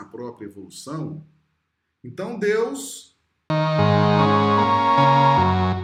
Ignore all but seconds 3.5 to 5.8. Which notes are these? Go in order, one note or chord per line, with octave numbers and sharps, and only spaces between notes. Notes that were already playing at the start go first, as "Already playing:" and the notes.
Already playing: D#3
G#2
C#4
A#3
C#3
F#2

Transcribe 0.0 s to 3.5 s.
própria evolução. Então Deus